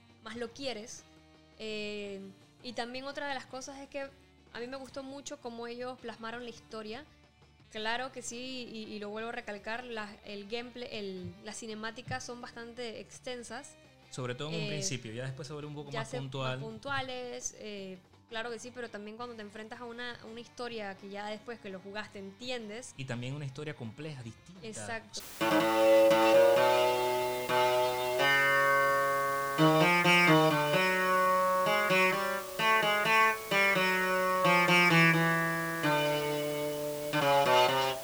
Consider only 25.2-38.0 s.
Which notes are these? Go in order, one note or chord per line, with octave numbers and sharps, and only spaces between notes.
A2
G#2
A2
A2
A#2
B2
B2
C#3
D#3
F3
F3
D#3
D3
F#3
G#3
F#3
G3
A3
G#3
A3
G3
F#3
F3
F3
E3
E3
D3
D3
C#3
B2
C3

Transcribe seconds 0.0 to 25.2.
más lo quieres. Eh, y también otra de las cosas es que a mí me gustó mucho cómo ellos plasmaron la historia. Claro que sí, y, y lo vuelvo a recalcar, la- el gameplay, el, las cinemáticas son bastante extensas. Sobre todo en un Eh, principio, ya después se vuelve un poco ya más se- puntual. puntuales, eh, claro que sí, pero también cuando te enfrentas a una, a una historia que ya después que lo jugaste entiendes, Y también una historia compleja, distinta. Exacto.